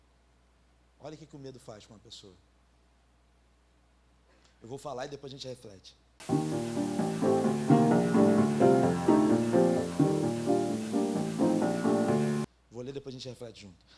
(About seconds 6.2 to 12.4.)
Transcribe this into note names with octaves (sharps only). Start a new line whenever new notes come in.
D#2 D#3
A#2
G3 D4 G4
A1
A2 A3 C4 G4
D2
C3 D#3 A#3
A#1
A2 G3 D4
D2
C3 G3 C4 F4
F2
D3 A3 D#4 G4
A#2
F3 C4 G4
F2
D#3 G3
A#2
G3 D4 F4
A2
G3 A#3 D4 G4
A1
A2 F3 C4 D#4
A#1
A#2 A3 D4 G4
D2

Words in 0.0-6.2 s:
Olha o que, que o medo faz com uma pessoa. Eu vou falar e depois a gente reflete.